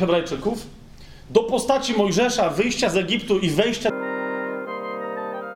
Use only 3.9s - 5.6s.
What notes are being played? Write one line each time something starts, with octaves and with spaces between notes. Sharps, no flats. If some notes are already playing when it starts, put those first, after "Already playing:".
Already playing: C3 D#3 G3 C4 F4
A#5
C3 D#3 G3 A#3 D#4 C6
C6
A#5
A5
G5
F5